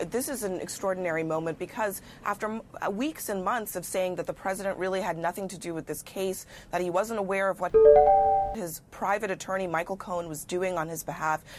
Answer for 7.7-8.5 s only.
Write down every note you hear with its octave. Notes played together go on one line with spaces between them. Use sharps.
A4
D5
F#5
G5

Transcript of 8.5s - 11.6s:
his private attorney, Michael Cohen, was doing on his behalf